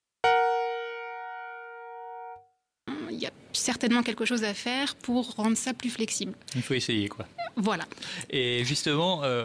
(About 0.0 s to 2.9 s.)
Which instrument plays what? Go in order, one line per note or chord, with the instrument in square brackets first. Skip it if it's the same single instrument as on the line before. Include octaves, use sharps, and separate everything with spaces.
[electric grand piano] A#4 F#5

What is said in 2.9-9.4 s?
il y a certainement quelque chose à faire pour rendre ça plus flexible. Il faut essayer quoi. Voilà. Et justement,